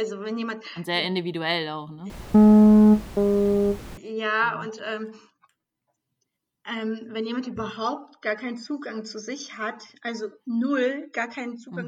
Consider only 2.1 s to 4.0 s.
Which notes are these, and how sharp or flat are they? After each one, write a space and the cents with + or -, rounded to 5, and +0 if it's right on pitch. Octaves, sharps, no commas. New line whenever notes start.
G#3 +40
G#3 -45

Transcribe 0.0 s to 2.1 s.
Also wenn jemand und sehr individuell auch, ne?